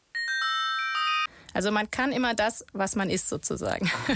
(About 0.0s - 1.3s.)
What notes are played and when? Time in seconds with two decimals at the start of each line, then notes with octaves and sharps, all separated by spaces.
0.15 A#6
0.28 G6
0.42 E6
0.79 D7
0.95 D#6
1.07 D#7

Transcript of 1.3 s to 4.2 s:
Also man kann immer das, was man ist, sozusagen.